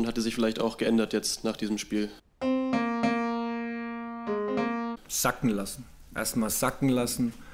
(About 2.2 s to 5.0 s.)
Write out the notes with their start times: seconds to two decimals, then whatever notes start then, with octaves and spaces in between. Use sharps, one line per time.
2.41 C4
2.73 A#3
3.03 A#3
4.27 G#3
4.48 C4
4.57 A#3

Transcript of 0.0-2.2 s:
hat er sich vielleicht auch geändert jetzt nach diesem Spiel?